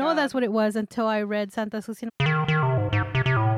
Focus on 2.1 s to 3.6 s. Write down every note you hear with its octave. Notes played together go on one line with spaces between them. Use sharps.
C#3
D#3
D#3
C3
G#2
G#2
C3
C3
A2